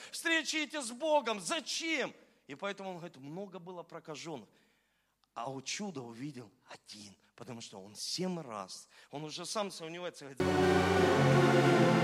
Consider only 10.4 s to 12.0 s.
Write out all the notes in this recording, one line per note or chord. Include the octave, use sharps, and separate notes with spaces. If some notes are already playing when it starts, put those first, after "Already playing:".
Already playing: F#2 D3 F#3 F#4 F#5
G4 G5
C#3 F3 A3 C4 F#4 F#5
F4 F5
C3 E3 A3 C4 F4 F5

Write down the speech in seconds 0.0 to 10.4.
Встречи эти с Богом, зачем? И поэтому он говорит, много было прокаженных. А у чуда увидел один, потому что он семь раз, он уже сам сомневается, говорит,